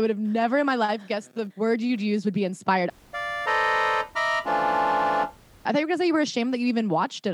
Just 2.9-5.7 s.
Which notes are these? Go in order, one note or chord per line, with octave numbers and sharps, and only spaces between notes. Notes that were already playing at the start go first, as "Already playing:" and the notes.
D5 F5
A4 B4 C5 D5 D#5 A#5
D#5 E5 A#5 B5 D6 F6
E3 F3 A3 C#4 D4 F4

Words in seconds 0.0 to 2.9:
would have never in my life guessed the word you'd use would be inspired.